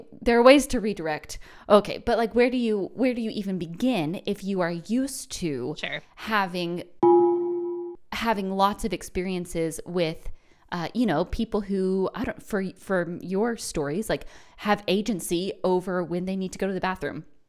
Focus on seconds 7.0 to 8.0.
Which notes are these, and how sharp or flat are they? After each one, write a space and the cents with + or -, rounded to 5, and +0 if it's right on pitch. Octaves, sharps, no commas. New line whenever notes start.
F4 +0 G#5 +0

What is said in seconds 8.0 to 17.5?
having lots of experiences with uh, you know people who I don't for for your stories like have agency over when they need to go to the bathroom